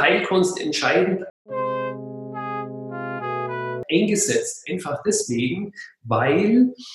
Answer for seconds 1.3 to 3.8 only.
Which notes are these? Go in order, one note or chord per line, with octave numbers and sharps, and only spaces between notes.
C3 G#3 C5
G#4
F4
B2 A3 G#4
B4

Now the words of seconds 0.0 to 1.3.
Heilkunst entscheidend